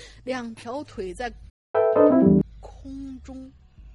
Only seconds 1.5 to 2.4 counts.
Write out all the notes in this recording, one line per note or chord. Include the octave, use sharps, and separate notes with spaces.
A4 B4 E5 G5
D4 D#4 A4 B4 C5 D#5
C4 E4 F4
E2 D3 G3